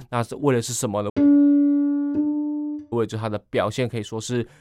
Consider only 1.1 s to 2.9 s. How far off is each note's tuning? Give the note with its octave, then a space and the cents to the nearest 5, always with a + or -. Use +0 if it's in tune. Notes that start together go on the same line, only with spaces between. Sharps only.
D4 -40
D4 +20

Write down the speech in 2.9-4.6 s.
为了他的表现可以说是